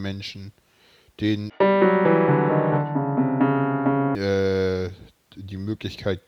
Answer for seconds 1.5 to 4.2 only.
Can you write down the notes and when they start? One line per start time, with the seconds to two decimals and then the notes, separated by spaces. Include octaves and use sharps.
1.60 G3
1.82 F#3
2.05 E3
2.28 D3
2.49 D#3
2.72 D3
2.95 C#3
3.17 C3
3.41 C#3
3.86 C#3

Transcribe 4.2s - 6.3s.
äh, die Möglichkeit